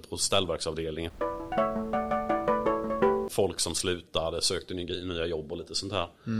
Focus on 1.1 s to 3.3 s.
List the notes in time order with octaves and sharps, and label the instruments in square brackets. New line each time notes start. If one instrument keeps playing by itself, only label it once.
[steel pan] E4 B4 D5
E4
F#5
A3 C#5 E5
A3
A3 D5 F#5
A3 D5 F#5
E4 D5 F#5
A3 B4 D5
E4 A4 C#5
A3
C#5
A3 G4 B4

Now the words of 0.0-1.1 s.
på ställverksavdelningen.